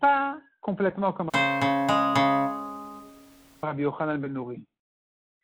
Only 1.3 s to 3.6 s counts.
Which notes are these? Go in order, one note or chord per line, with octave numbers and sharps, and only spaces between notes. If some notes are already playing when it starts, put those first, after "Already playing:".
C#3 C5
C#3
G#3
C#3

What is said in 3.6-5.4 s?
Rabbi Yochanan ben Nouri.